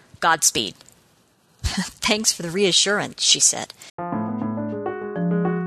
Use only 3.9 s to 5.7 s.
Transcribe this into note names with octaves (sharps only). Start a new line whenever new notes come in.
F3
A2
B3
A2
D4
G#3
F#4
G#3
F3 D4
G#3
F#4